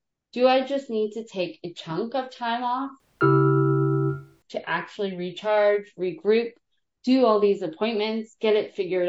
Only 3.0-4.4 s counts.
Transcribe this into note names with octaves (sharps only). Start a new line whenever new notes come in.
C#3 E4 G4 E6 F6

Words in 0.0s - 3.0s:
do I just need to take a chunk of time off